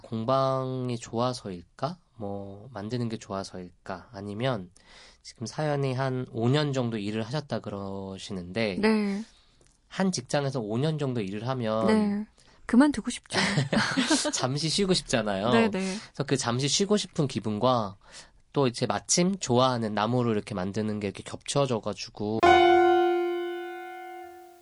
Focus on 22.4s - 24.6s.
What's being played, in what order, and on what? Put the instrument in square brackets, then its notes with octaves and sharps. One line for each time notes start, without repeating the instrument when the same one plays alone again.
[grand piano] F4 F#5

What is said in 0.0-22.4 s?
공방이 좋아서일까? 뭐 만드는 게 좋아서일까? 아니면 지금 사연이 한 5년 정도 일을 하셨다 그러시는데 네. 한 직장에서 5년 정도 일을 하면 네. 그만두고 싶죠. 잠시 쉬고 싶잖아요. 네네. 네. 그래서 그 잠시 쉬고 싶은 기분과 또 이제 마침 좋아하는 나무를 이렇게 만드는 게 이렇게 겹쳐져가지고